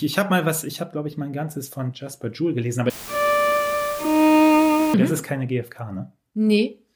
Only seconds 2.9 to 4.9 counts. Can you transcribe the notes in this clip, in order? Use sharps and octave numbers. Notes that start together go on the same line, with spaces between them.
D5
D#4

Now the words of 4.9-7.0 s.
mhm. das ist keine GfK, ne? Nee,